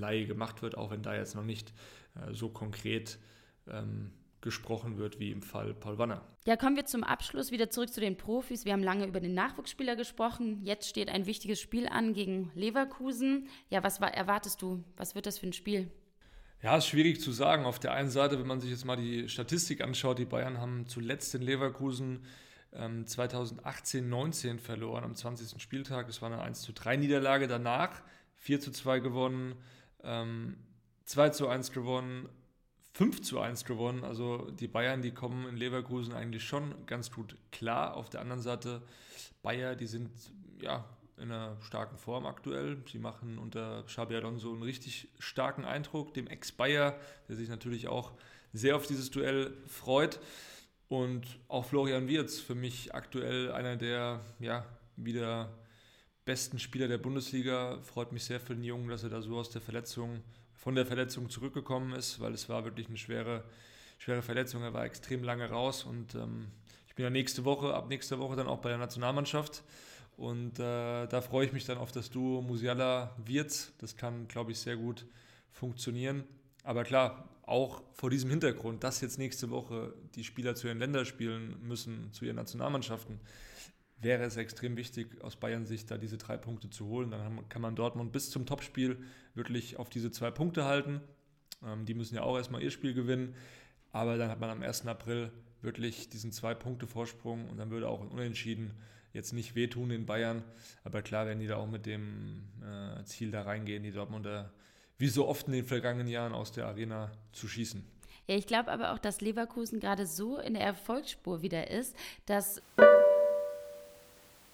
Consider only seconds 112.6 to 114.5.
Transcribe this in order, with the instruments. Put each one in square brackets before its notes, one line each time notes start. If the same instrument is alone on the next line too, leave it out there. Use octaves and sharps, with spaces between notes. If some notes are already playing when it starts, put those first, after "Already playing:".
[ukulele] B4 D5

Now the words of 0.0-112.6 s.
Laie gemacht wird, auch wenn da jetzt noch nicht äh, so konkret ähm, gesprochen wird wie im Fall Paul Wanner. Ja, kommen wir zum Abschluss wieder zurück zu den Profis. Wir haben lange über den Nachwuchsspieler gesprochen. Jetzt steht ein wichtiges Spiel an gegen Leverkusen. Ja, was war, erwartest du? Was wird das für ein Spiel? Ja, ist schwierig zu sagen. Auf der einen Seite, wenn man sich jetzt mal die Statistik anschaut, die Bayern haben zuletzt in Leverkusen 2018, ähm, 19 verloren am 20. Spieltag. Das war eine 1 zu 3 Niederlage. Danach 4 zu 2 gewonnen, 2 ähm, zu 1 gewonnen, 5 zu 1 gewonnen. Also die Bayern, die kommen in Leverkusen eigentlich schon ganz gut klar. Auf der anderen Seite, Bayer, die sind ja in einer starken Form aktuell. Sie machen unter Xabi Alonso einen richtig starken Eindruck, dem Ex-Bayer, der sich natürlich auch sehr auf dieses Duell freut. Und auch Florian Wirz, für mich aktuell einer der ja, wieder besten Spieler der Bundesliga. Freut mich sehr für den Jungen, dass er da so aus der Verletzung, von der Verletzung zurückgekommen ist, weil es war wirklich eine schwere, schwere Verletzung. Er war extrem lange raus und ähm, ich bin ja nächste Woche, ab nächster Woche dann auch bei der Nationalmannschaft. Und äh, da freue ich mich dann auf das Duo Musiala-Wirz. Das kann, glaube ich, sehr gut funktionieren. Aber klar, auch vor diesem Hintergrund, dass jetzt nächste Woche die Spieler zu ihren Länderspielen müssen, zu ihren Nationalmannschaften, wäre es extrem wichtig, aus Bayern Sicht da diese drei Punkte zu holen. Dann kann man Dortmund bis zum Topspiel wirklich auf diese zwei Punkte halten. Ähm, die müssen ja auch erstmal ihr Spiel gewinnen. Aber dann hat man am 1. April wirklich diesen Zwei-Punkte-Vorsprung und dann würde auch ein Unentschieden jetzt nicht wehtun in Bayern. Aber klar werden die da auch mit dem äh, Ziel da reingehen, die Dortmunder wie so oft in den vergangenen Jahren aus der Arena zu schießen. Ja, ich glaube aber auch, dass Leverkusen gerade so in der Erfolgsspur wieder ist, dass,